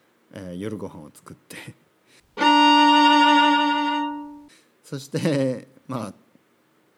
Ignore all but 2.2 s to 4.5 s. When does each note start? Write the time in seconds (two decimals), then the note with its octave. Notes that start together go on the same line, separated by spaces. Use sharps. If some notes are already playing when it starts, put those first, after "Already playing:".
2.38 D4 A#5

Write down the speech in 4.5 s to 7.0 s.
そして まあ